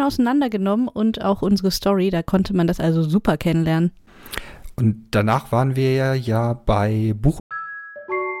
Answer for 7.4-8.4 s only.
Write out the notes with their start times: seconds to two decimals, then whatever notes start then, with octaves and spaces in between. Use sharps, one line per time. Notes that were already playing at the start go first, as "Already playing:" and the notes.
7.51 E6 G#6
7.96 D5
8.08 F#4 A5 C#6 C7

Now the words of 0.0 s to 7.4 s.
auseinandergenommen und auch unsere Story, da konnte man das also super kennenlernen. Und danach waren wir ja, ja bei Buch